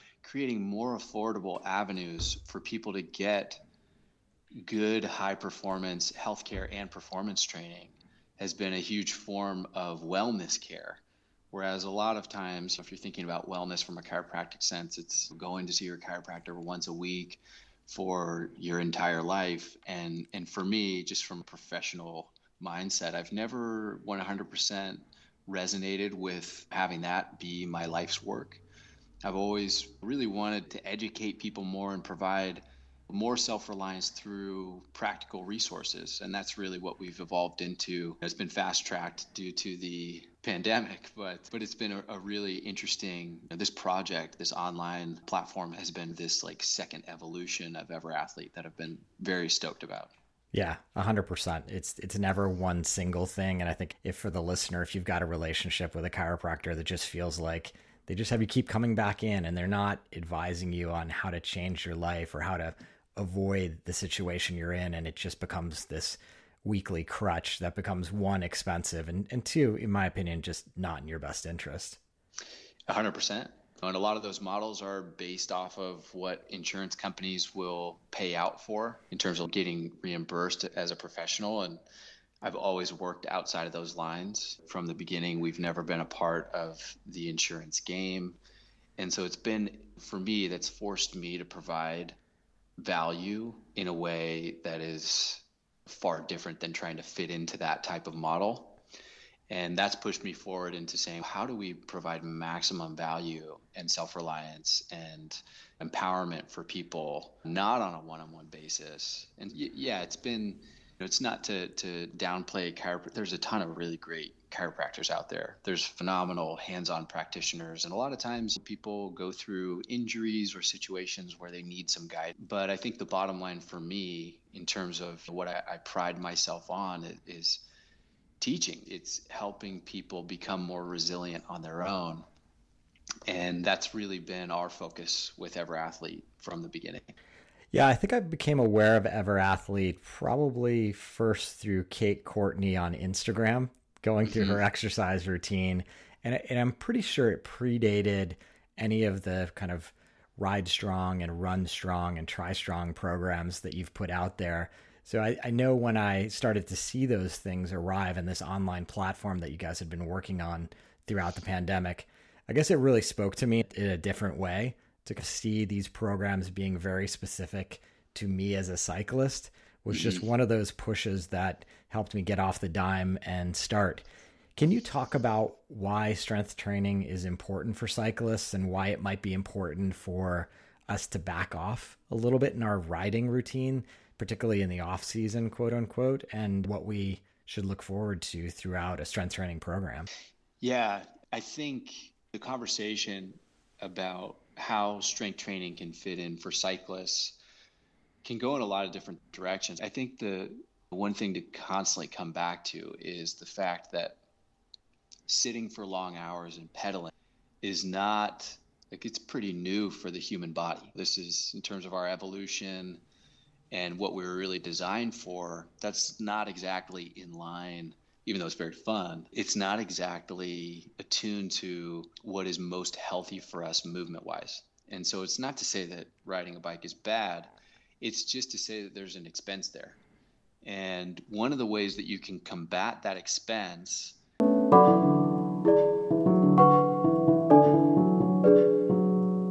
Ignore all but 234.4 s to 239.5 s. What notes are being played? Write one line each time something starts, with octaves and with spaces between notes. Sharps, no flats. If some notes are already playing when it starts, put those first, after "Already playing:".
Already playing: A3 B3 C#4 D4
F#3 A4 D5 F#5 B5 D6
E3
D3
E4 G#4 D5
E3
F#3
D3
D3 B4 F#5 C#6
E3
E3
D3 D4 A4 D5 G#5
D3
E3
F#3
F#3
D4 G#4 B4 D5
F#3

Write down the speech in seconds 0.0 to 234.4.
creating more affordable avenues for people to get good high performance healthcare and performance training has been a huge form of wellness care. Whereas a lot of times, if you're thinking about wellness from a chiropractic sense, it's going to see your chiropractor once a week for your entire life. And and for me, just from a professional mindset, I've never 100% resonated with having that be my life's work. I've always really wanted to educate people more and provide more self-reliance through practical resources. And that's really what we've evolved into. It's been fast-tracked due to the pandemic but but it's been a, a really interesting you know, this project this online platform has been this like second evolution of EverAthlete that i've been very stoked about. Yeah, 100%. It's it's never one single thing. And I think if for the listener if you've got a relationship with a chiropractor that just feels like they just have you keep coming back in and they're not advising you on how to change your life or how to avoid the situation you're in and it just becomes this weekly crutch that becomes one expensive and, and two in my opinion just not in your best interest 100% and a lot of those models are based off of what insurance companies will pay out for in terms of getting reimbursed as a professional and I've always worked outside of those lines from the beginning. We've never been a part of the insurance game. And so it's been, for me, that's forced me to provide value in a way that is far different than trying to fit into that type of model. And that's pushed me forward into saying, how do we provide maximum value and self reliance and empowerment for people, not on a one on one basis? And yeah, it's been it's not to to downplay chiropractic. There's a ton of really great chiropractors out there. There's phenomenal hands-on practitioners, and a lot of times people go through injuries or situations where they need some guidance. But I think the bottom line for me, in terms of what I, I pride myself on, is teaching. It's helping people become more resilient on their own. And that's really been our focus with EverAthlete from the beginning. Yeah, I think I became aware of EverAthlete probably first through Kate Courtney on Instagram, going through mm-hmm. her exercise routine. And, and I'm pretty sure it predated any of the kind of ride strong and run strong and try strong programs that you've put out there. So I, I, know when I started to see those things arrive in this online platform that you guys had been working on throughout the pandemic, I guess it really spoke to me in a different way to see these programs being very specific to me as a cyclist was just mm-hmm. one of those pushes that helped me get off the dime and start. Can you talk about why strength training is important for cyclists and why it might be important for us to back off a little bit in our riding routine, particularly in the off season, quote unquote, and what we should look forward to throughout a strength training program? Yeah, I think the conversation about how strength training can fit in for cyclists can go in a lot of different directions. I think the one thing to constantly come back to is the fact that sitting for long hours and pedaling is not like it's pretty new for the human body. This is in terms of our evolution and what we were really designed for. That's not exactly in line even though it's very fun, it's not exactly attuned to what is most healthy for us movement wise. And so it's not to say that riding a bike is bad, it's just to say that there's an expense there. And one of the ways that you can combat that expense